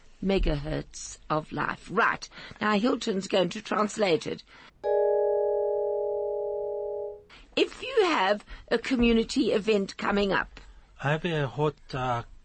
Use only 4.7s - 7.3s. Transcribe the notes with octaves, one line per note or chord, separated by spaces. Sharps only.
G#4 A#4 B4 D5 D#5 G#5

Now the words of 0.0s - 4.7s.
megahertz of life. Right. Now Hilton's going to translate it.